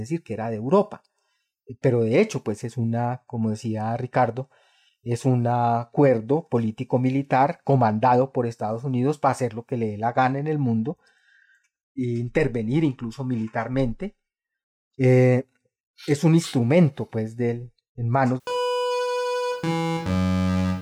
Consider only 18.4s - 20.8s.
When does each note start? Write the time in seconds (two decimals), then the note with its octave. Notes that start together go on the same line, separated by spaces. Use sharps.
18.47 B4
19.63 E3
20.06 F#2